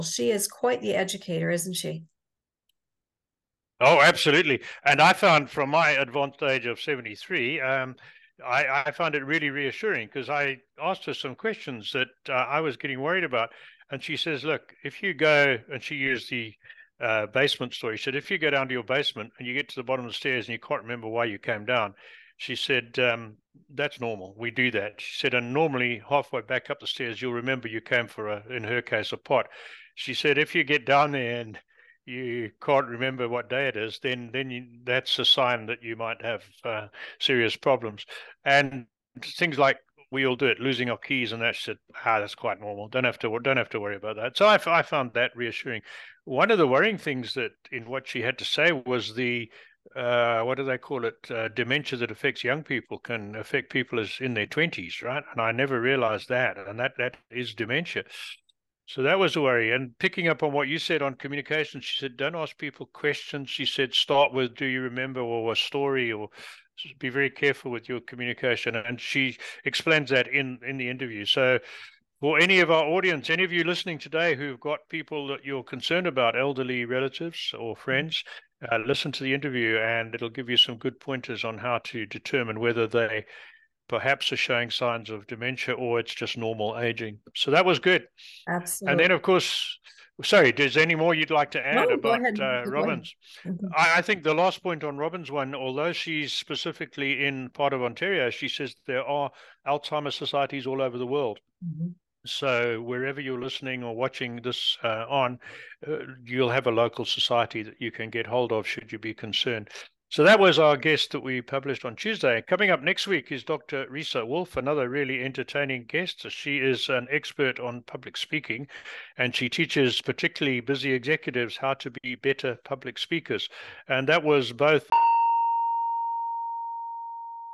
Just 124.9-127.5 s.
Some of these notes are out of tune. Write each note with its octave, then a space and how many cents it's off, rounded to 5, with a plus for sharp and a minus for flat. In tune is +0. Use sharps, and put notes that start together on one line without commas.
A#5 -10